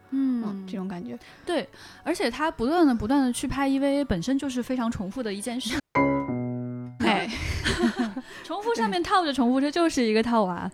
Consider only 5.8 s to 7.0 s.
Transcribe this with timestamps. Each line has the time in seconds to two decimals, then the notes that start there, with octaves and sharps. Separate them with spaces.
5.95 C#2 C#4 C#5 B5 C7
6.28 B2